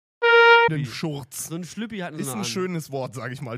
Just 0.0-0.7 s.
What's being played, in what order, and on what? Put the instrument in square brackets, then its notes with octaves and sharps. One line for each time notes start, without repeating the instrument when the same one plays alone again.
[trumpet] A#4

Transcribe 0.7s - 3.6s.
Lendenschurz. So ein Schlüppi hatten sie Ist noch ein an. schönes Wort, sag ich mal.